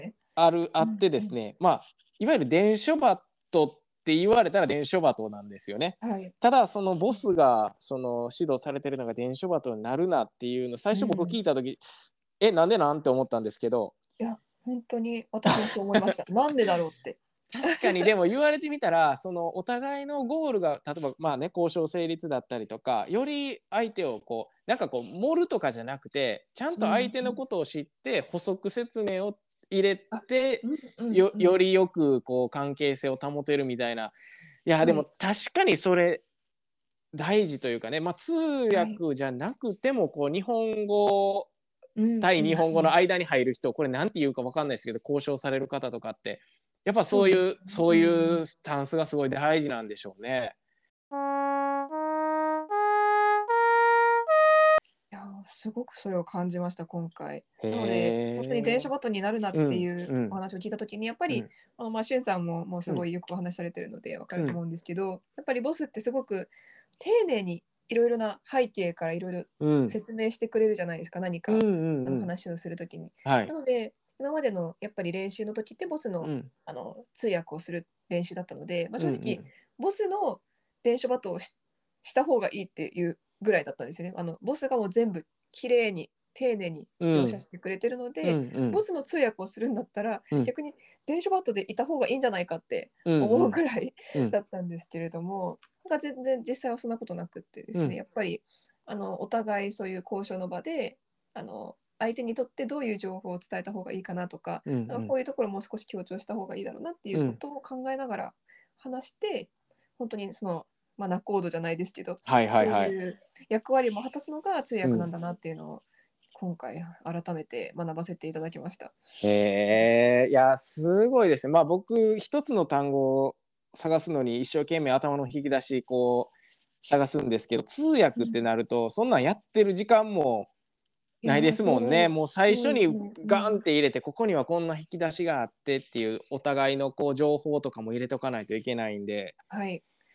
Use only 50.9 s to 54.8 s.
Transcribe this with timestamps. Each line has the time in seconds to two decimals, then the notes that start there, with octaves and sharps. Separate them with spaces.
51.13 C#4
51.92 D#4
52.71 G#4
53.50 A#4
54.29 D#5